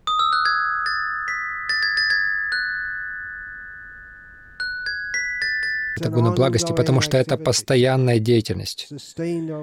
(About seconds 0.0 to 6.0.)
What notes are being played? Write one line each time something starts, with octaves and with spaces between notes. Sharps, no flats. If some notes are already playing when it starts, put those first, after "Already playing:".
D#6
E6
F#6
G#6
A6
B6
A6
G#6
A6
G#6
F#6
F#6
G#6
B6
A6
A6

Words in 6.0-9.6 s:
Это гуна благости, потому что это постоянная деятельность.